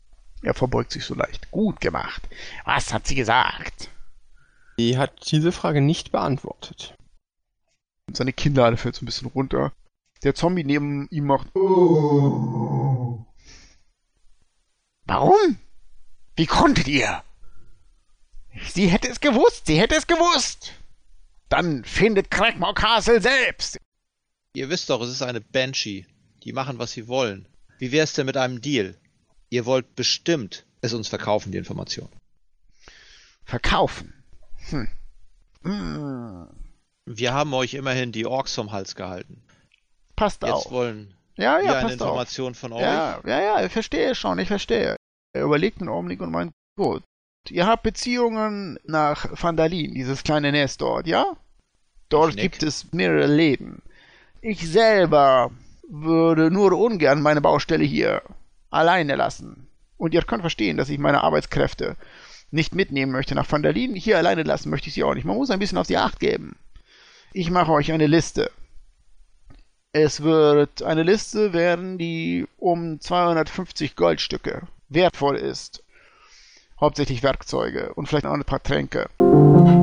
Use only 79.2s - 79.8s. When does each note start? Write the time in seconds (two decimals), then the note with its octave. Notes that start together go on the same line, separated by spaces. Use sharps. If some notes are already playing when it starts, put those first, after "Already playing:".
Already playing: G3 C4 F4
79.32 D3
79.54 F3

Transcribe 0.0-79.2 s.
Er verbeugt sich so leicht. Gut gemacht. Was hat sie gesagt? Die hat diese Frage nicht beantwortet. Seine Kinnlade fällt so ein bisschen runter. Der Zombie neben ihm macht. Warum? Wie konntet ihr? Sie hätte es gewusst. Sie hätte es gewusst. Dann findet Craigmore Castle selbst. Ihr wisst doch, es ist eine Banshee. Die machen, was sie wollen. Wie wär's denn mit einem Deal? Ihr wollt bestimmt es uns verkaufen, die Information. Verkaufen. Hm. Hm. Wir haben euch immerhin die Orks vom Hals gehalten. Passt Jetzt auf. wollen Ja, wir ja, eine passt auf. Information von euch. Ja, ja, ja, ich verstehe schon, ich verstehe. Er überlegt einen Augenblick und meint, gut, ihr habt Beziehungen nach Vandalin, dieses kleine Nest dort, ja? Dort gibt es mehrere Leben. Ich selber würde nur ungern meine Baustelle hier alleine lassen. Und ihr könnt verstehen, dass ich meine Arbeitskräfte nicht mitnehmen möchte nach Vandalin. Hier alleine lassen möchte ich sie auch nicht. Man muss ein bisschen auf sie Acht geben. Ich mache euch eine Liste. Es wird eine Liste werden, die um 250 Goldstücke wertvoll ist. Hauptsächlich Werkzeuge und vielleicht auch ein paar Tränke.